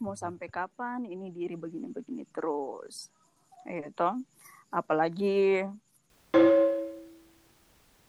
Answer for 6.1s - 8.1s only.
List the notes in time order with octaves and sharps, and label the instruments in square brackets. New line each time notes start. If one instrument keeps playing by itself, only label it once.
[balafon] E4 C5 C#5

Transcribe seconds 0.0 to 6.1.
mau sampai kapan ini diri begini-begini terus itu apalagi